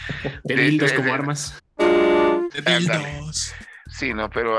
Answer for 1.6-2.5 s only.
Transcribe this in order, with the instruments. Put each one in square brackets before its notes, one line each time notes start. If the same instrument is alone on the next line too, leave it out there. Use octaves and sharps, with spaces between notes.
[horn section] F#3 G#3 D4 [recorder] F4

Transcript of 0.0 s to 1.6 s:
de, dildos como armas.